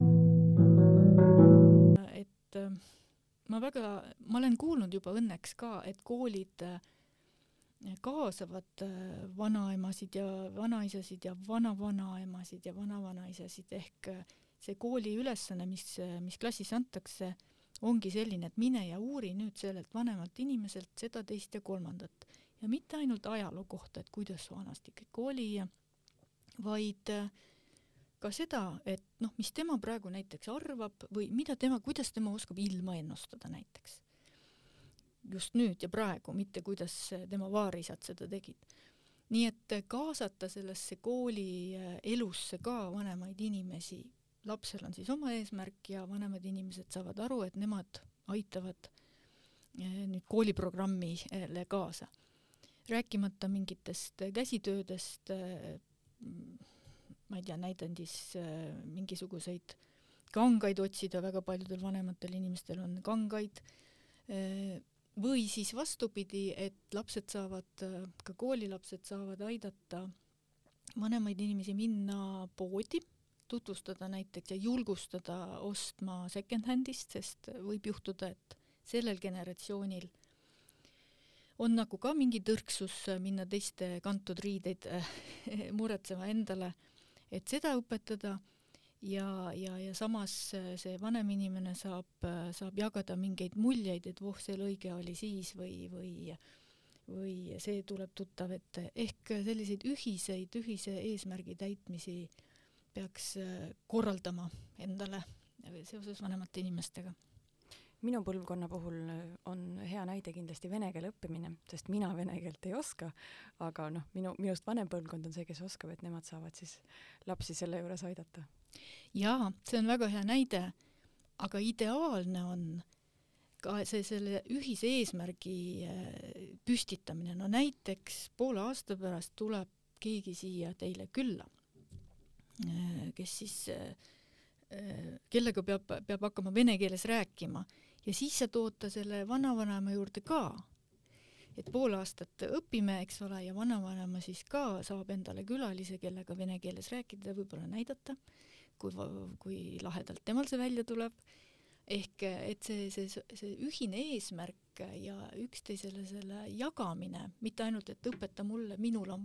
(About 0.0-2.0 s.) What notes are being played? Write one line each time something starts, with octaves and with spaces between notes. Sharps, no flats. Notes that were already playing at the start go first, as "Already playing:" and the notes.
Already playing: A2 E3 B3
A2 E3 F#3
F#3
G3
F#3
A2 E3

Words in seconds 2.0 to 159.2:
et ma väga, ma olen kuulnud juba õnneks ka, et koolid kaasavad vanaemasid ja vanaisasid ja vanavanaiemasid ja vanavanaisasid ehk see kooli ülesanne, mis, mis klassis antakse, ongi selline, et mine ja uuri nüüd sellelt vanemalt inimeselt seda, teist ja kolmandat. ja mitte ainult ajaloo kohta, et kuidas vanasti kõik oli, vaid äh, ka seda, et noh, mis tema praegu näiteks arvab või mida tema, kuidas tema oskab ilma ennustada näiteks. just nüüd ja praegu, mitte kuidas tema vaarisad seda tegid. nii et kaasata sellesse kooli äh, elusse ka vanemaid inimesi lapsel on siis oma eesmärk ja vanemad inimesed saavad aru, et nemad aitavad eh, nüüd kooliprogrammile kaasa. rääkimata mingitest käsitöödest, eh, ma ei tea, näidan siis eh, mingisuguseid kangaid otsida, väga paljudel vanematel inimestel on kangaid, või siis vastupidi, et lapsed saavad, ka koolilapsed saavad aidata vanemaid inimesi minna poodi tutvustada näiteks ja julgustada ostma second-hand'ist, sest võib juhtuda, et sellel generatsioonil on nagu ka mingi tõrksus minna teiste kantud riideid muretsema endale, et seda õpetada. Ja, ja, ja samas see vanem inimene saab, saab jagada mingeid muljeid, et voh, see lõige oli siis või, või või see tuleb tuttav ette, ehk selliseid ühiseid, ühise eesmärgi täitmisi äh, peaks äh, korraldama endale seoses vanemate inimestega minu põlvkonna puhul on hea näide kindlasti vene keele õppimine, sest mina vene keelt ei oska, aga noh, minu, minust vanem põlvkond on see, kes oskab, et nemad saavad siis lapsi selle juures aidata. jaa, see on väga hea näide, aga ideaalne on ka see, selle ühise eesmärgi äh, püstitamine, no näiteks poole aasta pärast tuleb keegi siia teile külla Äh, kes siis äh, kellega peab, peab hakkama vene keeles rääkima ja siis sa tood ta selle vanavanemma juurde ka. et pool aastat õpime, eks ole, ja vanavanema siis ka saab endale külalise, kellega vene keeles rääkida võib-olla näidata, kui, kui lahedalt temal see välja tuleb. ehk et see, see, see ühine eesmärk ja üksteisele selle jagamine, mitte ainult, et õpeta mulle, minul on